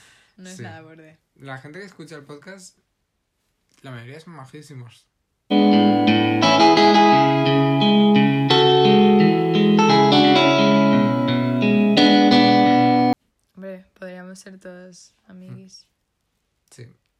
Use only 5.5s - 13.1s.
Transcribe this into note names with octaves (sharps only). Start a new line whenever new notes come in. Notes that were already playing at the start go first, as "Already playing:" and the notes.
Already playing: G#3 B3 D4
A2
A2
E3 C#4 E4
E4 G#4
G#3 E4 G#4
E4 G#4
C#3
C#3
G#3
C#3
C#3 F#4 A4
G#3
E3
G#3
A4
C#3 E4 G#4
D4 F#4
C#3
C#4 E4
G#3
B2
B2
G#3
G#3 B3 D4
B2 B3 D4
B2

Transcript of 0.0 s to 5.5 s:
no es Sí. nada borde. La gente que escucha el podcast, la mayoría son majísimos.